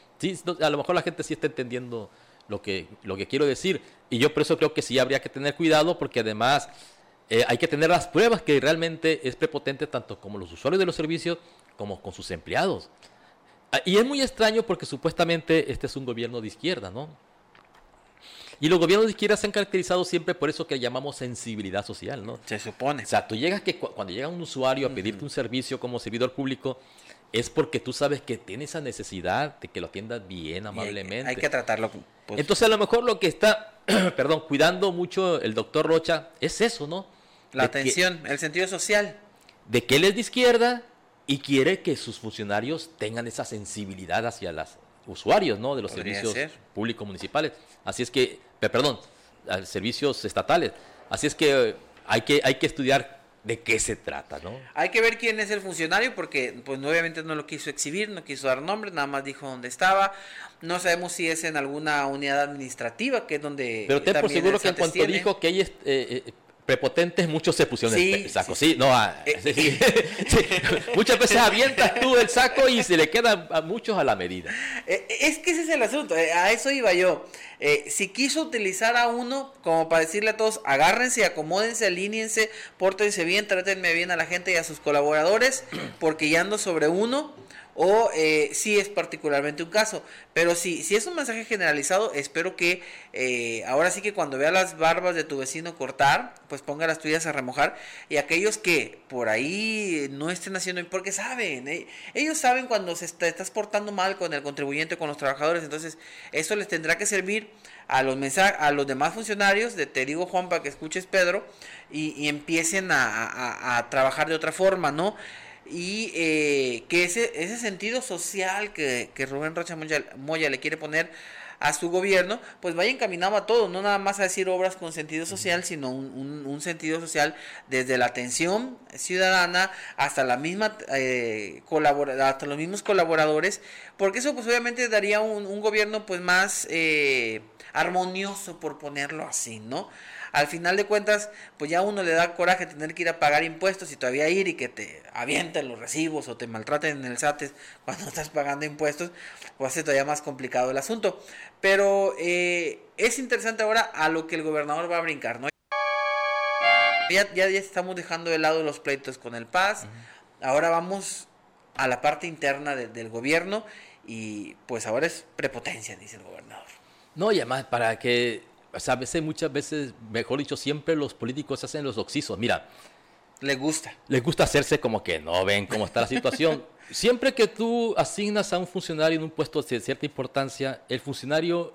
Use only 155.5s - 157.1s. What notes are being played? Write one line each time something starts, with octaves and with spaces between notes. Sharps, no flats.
D5 G#5 C#6
F5 G5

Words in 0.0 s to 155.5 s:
Sí, a lo mejor la gente sí está entendiendo lo que, lo que quiero decir. Y yo por eso creo que sí habría que tener cuidado porque además eh, hay que tener las pruebas que realmente es prepotente tanto como los usuarios de los servicios como con sus empleados. Ah, y es muy extraño porque supuestamente este es un gobierno de izquierda, ¿no? Y los gobiernos de izquierda se han caracterizado siempre por eso que llamamos sensibilidad social, ¿no? Se supone. O sea, tú llegas que cuando llega un usuario a pedirte un servicio como servidor público, es porque tú sabes que tiene esa necesidad de que lo atiendas bien, amablemente. Hay que, tratarlo. Pues. Entonces, a lo mejor lo que está, perdón, cuidando mucho el doctor Rocha es eso, ¿no? La atención, el sentido social. De que él es de izquierda y quiere que sus funcionarios tengan esa sensibilidad hacia los usuarios, ¿no? De los servicios públicos municipales. Así es que, perdón, servicios estatales. Así es que hay que, hay que estudiar de qué se trata, ¿no? Hay que ver quién es el funcionario porque pues obviamente no lo quiso exhibir, no quiso dar nombre, nada más dijo dónde estaba. No sabemos si es en alguna unidad administrativa, que es donde Pero ten por seguro que en cuanto dijo que ella eh, eh, prepotentes, muchos se pusieron el saco. Sí, no, ah, eh, muchas veces avientas tú el saco y se le quedan a muchos a la medida. Eh, es que ese es el asunto, eh, a eso iba yo. si quiso utilizar a uno como para decirle a todos, agárrense, acomódense, alíñense, pórtense bien, trátenme bien a la gente y a sus colaboradores, porque ya ando sobre uno o eh, si es particularmente un caso. Pero si, si es un mensaje generalizado, espero que eh, ahora sí que cuando vea las barbas de tu vecino cortar, pues ponga las tuyas a remojar. Y aquellos que por ahí no estén haciendo, porque saben, eh, ellos saben cuando se está, estás portando mal con el contribuyente, con los trabajadores, entonces eso les tendrá que servir a los a los demás funcionarios, de, te digo Juan para que escuches Pedro, y, empiecen a trabajar de otra forma, ¿no? Y eh, que ese, ese sentido social que, Rubén Rocha Moya, le quiere poner a su gobierno, pues vaya encaminado a todo, no nada más a decir obras con sentido social, sino un, sentido social desde la atención ciudadana hasta la misma eh, hasta los mismos colaboradores, porque eso pues obviamente daría un, un gobierno pues más eh, armonioso por ponerlo así, ¿no? Al final de cuentas, pues ya uno le da coraje tener que ir a pagar impuestos y todavía ir y que te avienten los recibos o te maltraten en el SATES cuando estás pagando impuestos, pues hace todavía más complicado el asunto. Pero eh, es interesante ahora a lo que el gobernador va a brincar, ¿no?